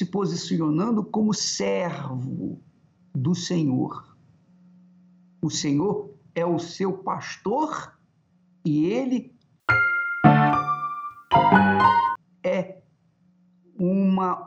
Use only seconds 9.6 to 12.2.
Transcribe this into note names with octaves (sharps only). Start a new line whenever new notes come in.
F6 C7
D3 A3 D4
D6
G#1 F5 A#5 B5 F#7
G2 G#5 F#6
A#5 C6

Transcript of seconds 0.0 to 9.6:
posicionando como servo do Senhor. O Senhor é o seu pastor e ele